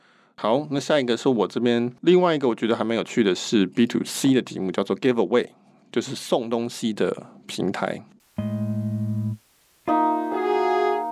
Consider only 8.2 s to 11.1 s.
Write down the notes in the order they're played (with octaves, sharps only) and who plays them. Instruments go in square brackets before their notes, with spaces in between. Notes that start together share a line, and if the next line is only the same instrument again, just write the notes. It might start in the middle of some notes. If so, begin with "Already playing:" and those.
[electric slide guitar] A2 G#3 D#5
[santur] A#3 D#4 [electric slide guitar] F4 E5
[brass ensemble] F#4 G#4 [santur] F5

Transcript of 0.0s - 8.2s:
好，那下一个是我这边另外一个我觉得还蛮有趣的是 B to C 的题目，叫做 Giveaway，就是送东西的平台。